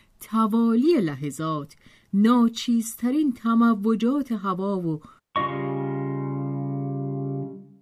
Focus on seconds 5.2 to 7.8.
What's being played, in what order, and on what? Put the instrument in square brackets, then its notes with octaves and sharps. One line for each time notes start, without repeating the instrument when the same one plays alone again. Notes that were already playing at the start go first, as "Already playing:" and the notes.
[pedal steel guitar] C#3 G3 F4 D#5 C#6